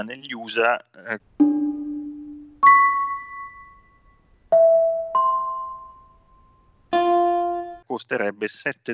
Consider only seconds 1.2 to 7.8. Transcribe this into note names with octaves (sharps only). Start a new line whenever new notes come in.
D4
C#6 B6
E5
C6
F4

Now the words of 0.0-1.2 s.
negli USA eh,